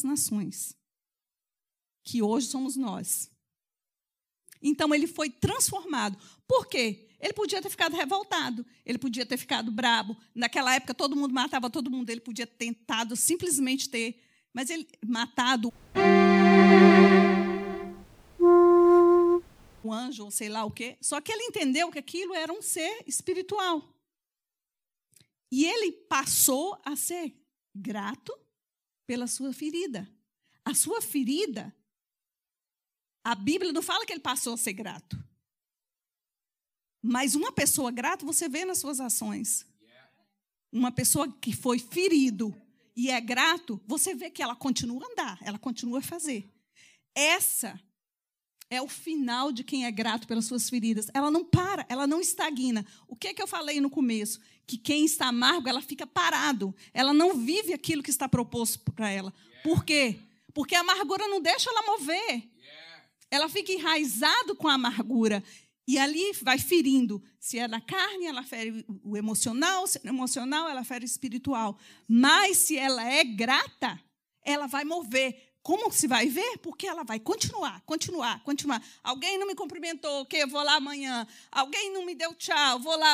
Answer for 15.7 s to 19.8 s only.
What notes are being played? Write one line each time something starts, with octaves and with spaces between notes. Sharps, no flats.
G3 F4 G4
F4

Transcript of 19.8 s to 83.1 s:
o anjo ou sei lá o quê. Só que ele entendeu que aquilo era um ser espiritual. E ele passou a ser grato pela sua ferida. A sua ferida, a Bíblia não fala que ele passou a ser grato. Mas uma pessoa grata você vê nas suas ações. Uma pessoa que foi ferido e é grato, você vê que ela continua a andar, ela continua a fazer. Essa é o final de quem é grato pelas suas feridas. Ela não para, ela não estagna. O que é que eu falei no começo? Que quem está amargo, ela fica parado. Ela não vive aquilo que está proposto para ela. Por quê? Porque a amargura não deixa ela mover. Ela fica enraizado com a amargura. E ali vai ferindo. Se é na carne, ela fere o emocional, se é emocional, ela fere o espiritual. Mas se ela é grata, ela vai mover. Como se vai ver? Porque ela vai continuar, continuar, continuar. Alguém não me cumprimentou, que eu vou lá amanhã. Alguém não me deu tchau, vou lá